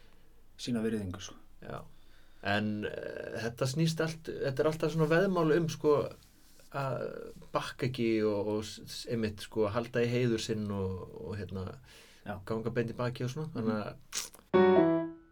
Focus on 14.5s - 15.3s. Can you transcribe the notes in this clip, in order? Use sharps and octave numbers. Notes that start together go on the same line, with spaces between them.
G2 F#3 F#4
E3 E4